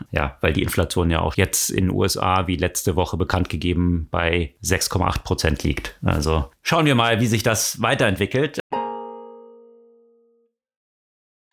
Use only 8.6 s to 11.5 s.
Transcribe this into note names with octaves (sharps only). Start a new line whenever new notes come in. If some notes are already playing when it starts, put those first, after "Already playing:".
A#3 G#4 C5 A#5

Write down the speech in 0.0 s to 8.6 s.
Ja, weil die Inflation ja auch jetzt in den USA, wie letzte Woche bekannt gegeben, bei 6,8 Prozent liegt. Also Schauen wir mal, wie sich das weiterentwickelt.